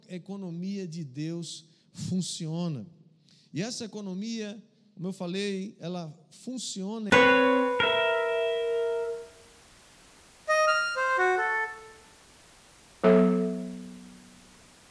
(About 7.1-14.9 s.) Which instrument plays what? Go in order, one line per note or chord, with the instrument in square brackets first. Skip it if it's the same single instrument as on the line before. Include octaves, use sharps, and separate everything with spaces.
[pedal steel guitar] C4 C#5 [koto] B4
[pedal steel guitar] A#4 E5
[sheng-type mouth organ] D#5
F6
C5
F#4
A4
[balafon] F#3 B3 A4 E5